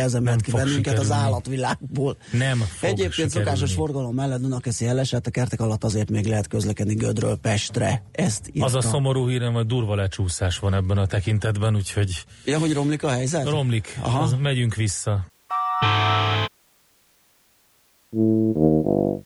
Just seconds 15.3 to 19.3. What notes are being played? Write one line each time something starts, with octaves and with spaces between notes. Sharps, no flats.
F#5 A#5 D6 E6
G#2 A3 C5
A2
D#2
G1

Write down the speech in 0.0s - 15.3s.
ezen ment ki bennünket az sikerülni. állatvilágból. Nem Egyébként sikerülni. szokásos forgalom mellett Dunakeszi eleset, a kertek alatt azért még lehet közlekedni Gödről Pestre. Ezt írta. Az a szomorú hírem, hogy durva lecsúszás van ebben a tekintetben, úgyhogy Ja, hogy romlik a helyzet? romlik, Aha. az, megyünk vissza.